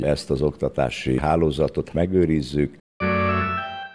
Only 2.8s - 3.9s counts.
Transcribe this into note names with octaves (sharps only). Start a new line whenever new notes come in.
F#2 F#3 A3 D5
E5
G5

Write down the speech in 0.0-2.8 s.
ezt az oktatási hálózatot megőrizzük.